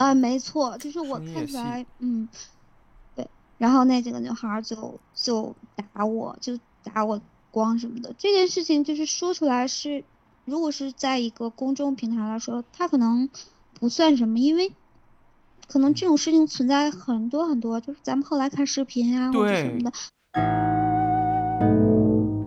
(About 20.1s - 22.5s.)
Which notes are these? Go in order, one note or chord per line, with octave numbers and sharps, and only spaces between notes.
A1 D#4 F#5 G#6
B1 G#2 A3 B3 D#4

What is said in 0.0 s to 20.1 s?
啊，没错，就是我看起来，嗯，对。然后那几个女孩就就打我，就打我光什么的。这件事情就是说出来是，如果是在一个公众平台来说，他可能不算什么，因为。可能这种事情存在很多很多，就是咱们后来看视频啊或者什么的，